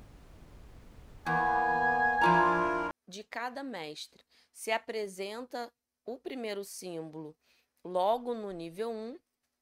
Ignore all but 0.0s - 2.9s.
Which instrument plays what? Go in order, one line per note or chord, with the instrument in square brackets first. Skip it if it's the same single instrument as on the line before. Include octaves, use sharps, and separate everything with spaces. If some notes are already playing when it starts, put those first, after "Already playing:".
[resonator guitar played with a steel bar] E2 [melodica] A#3 B3 [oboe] G#5
[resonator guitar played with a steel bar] F3 F4 A#5 [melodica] D4 E4 A#4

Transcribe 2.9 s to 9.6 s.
de cada mestre. Se apresenta o primeiro símbolo logo no nível 1